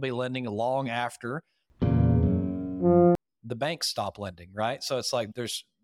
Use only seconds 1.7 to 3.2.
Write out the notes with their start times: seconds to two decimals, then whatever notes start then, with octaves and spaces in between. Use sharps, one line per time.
1.82 E2 A#2 C#3
2.23 F#2
2.81 F3